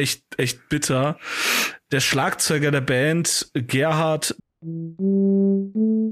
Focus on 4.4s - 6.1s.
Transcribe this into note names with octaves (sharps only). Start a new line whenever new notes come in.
E3
G3
A3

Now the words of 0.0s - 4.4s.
echt, echt bitter. Der Schlagzeuger der Band, Gerhard